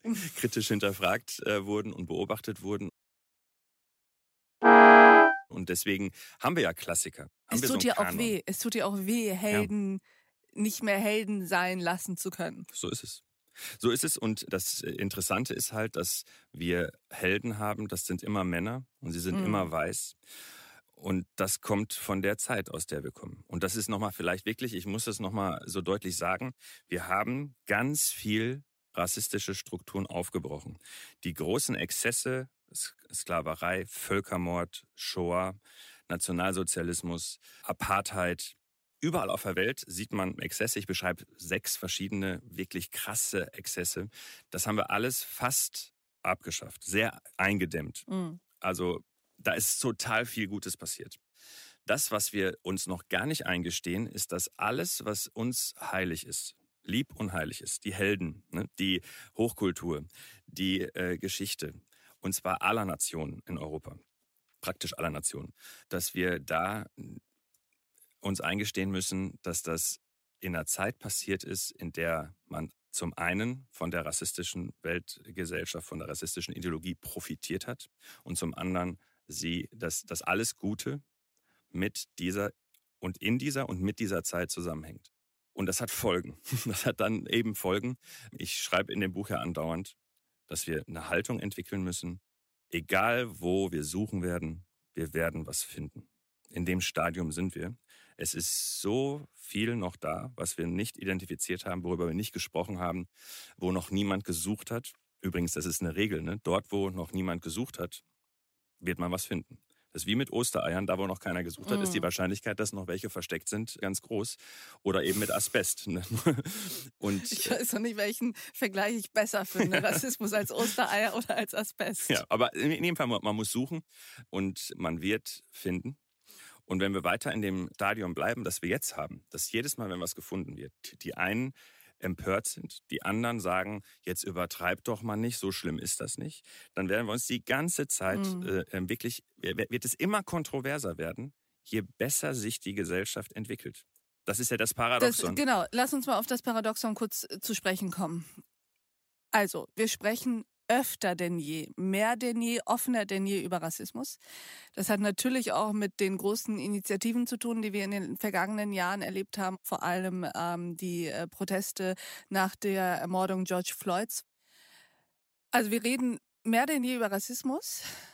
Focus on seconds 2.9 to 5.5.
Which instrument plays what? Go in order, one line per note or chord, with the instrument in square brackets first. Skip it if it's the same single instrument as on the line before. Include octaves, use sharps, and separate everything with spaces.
[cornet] A#3 [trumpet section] D4 E4 [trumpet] G#4 [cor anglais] G5